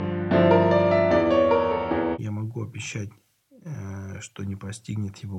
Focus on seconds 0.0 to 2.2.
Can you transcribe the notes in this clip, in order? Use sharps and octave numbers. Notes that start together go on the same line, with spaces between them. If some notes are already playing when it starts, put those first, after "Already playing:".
Already playing: G2 D3 F3
G2 D3 F3 E4
A#4
D5
E5
E2 E3 D5
C#5
A#4
A4
E2 E3